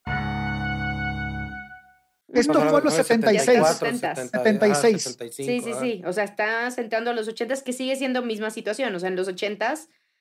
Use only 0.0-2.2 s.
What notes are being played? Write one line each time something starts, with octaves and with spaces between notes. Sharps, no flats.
C#2 G#2 F#5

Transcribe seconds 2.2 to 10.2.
Esto fue en los 76. 76. sí, sí, sí. O sea, está centrando a los ochentas, que sigue siendo misma situación. O sea, en los ochentas